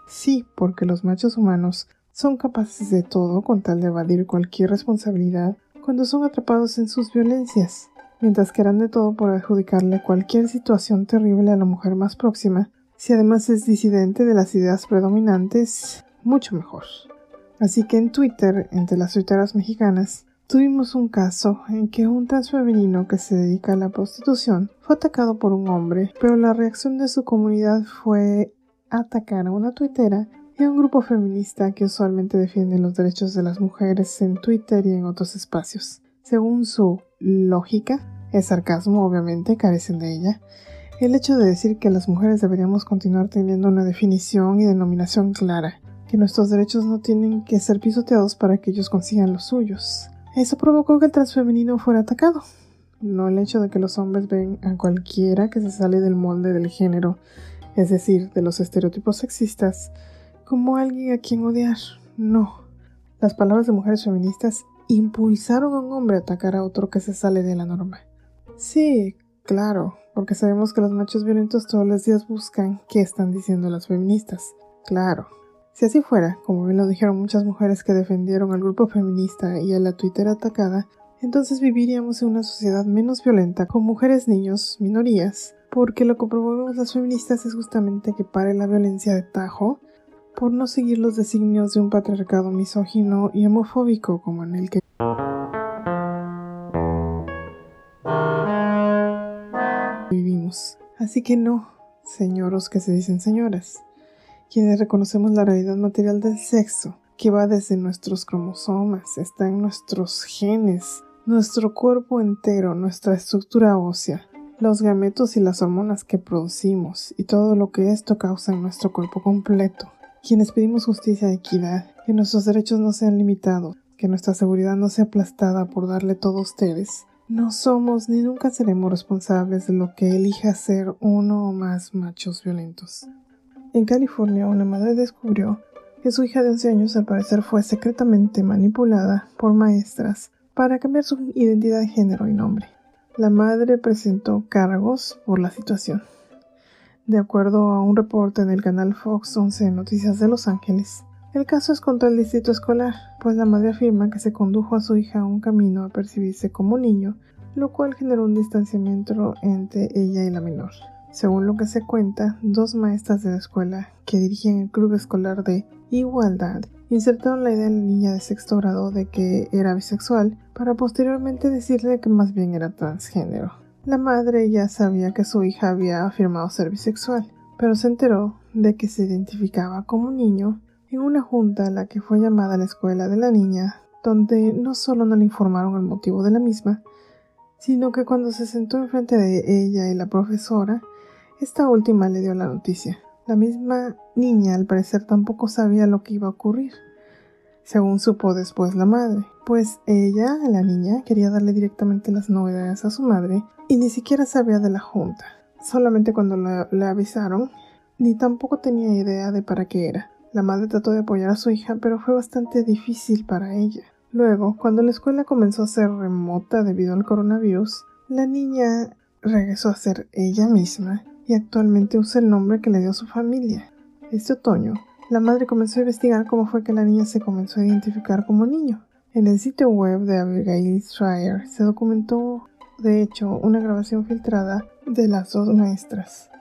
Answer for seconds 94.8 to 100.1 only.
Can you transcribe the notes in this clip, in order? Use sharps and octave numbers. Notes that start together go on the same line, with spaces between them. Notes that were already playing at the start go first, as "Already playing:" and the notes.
A#2
C#3
A3
F3
E2
C#5
E2 G2 C3 D#3
G#3
D#3 F3 G#3 A3 B3